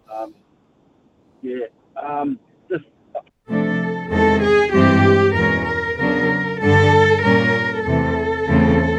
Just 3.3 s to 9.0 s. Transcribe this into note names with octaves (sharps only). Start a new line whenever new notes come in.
C3 F3 A3 D4 A4
E2 C3 D#3 G#3 A4
G#4
G2 E3 G#3 C4 G4
E2 B2 G#3 C#4 A#4
A#4
C#3 F#3 B3 D4 A#4
G2 D3 G3 A4
A#2 G3 A#3 C#4 A#4
E2 C3 E3 A3 A4
E2 C#3 E3 A3 C4